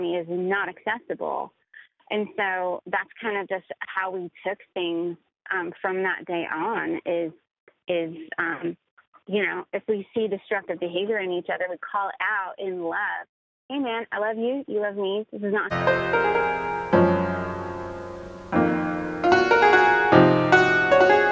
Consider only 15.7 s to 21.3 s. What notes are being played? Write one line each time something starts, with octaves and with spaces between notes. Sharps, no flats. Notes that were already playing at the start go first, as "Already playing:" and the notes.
Already playing: F2 C3 D#5
C5
A#4
G#4
A#4
F#2 F3 G#3 C#4
F2 D#3 A#3
F4
F#4
A#4
G#4
F#4
C3 F3 C4 D#4
F#4
C#5
F#4
G#4